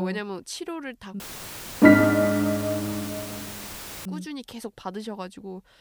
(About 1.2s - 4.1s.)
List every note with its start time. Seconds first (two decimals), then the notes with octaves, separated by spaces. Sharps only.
1.82 G#2 D4 D#4 F6 B6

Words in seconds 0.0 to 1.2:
왜냐면 치료를 다 음.